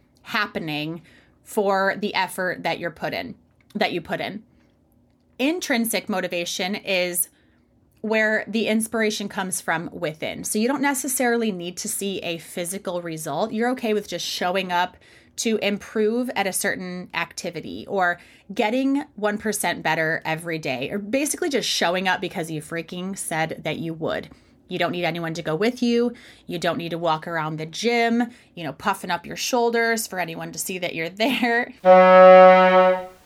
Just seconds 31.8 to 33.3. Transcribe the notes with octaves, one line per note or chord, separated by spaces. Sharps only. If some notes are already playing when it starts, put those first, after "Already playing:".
F#3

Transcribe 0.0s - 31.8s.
happening for the effort that you're put in, that you put in intrinsic motivation is where the inspiration comes from within. So you don't necessarily need to see a physical result. You're okay with just showing up to improve at a certain activity or getting 1% better every day, or basically just showing up because you freaking said that you would. You don't need anyone to go with you. You don't need to walk around the gym, you know, puffing up your shoulders for anyone to see that you're there.